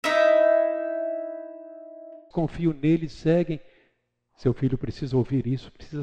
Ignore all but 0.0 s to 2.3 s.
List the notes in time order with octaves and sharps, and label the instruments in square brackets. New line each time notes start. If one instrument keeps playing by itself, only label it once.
[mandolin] D#4 E4 E5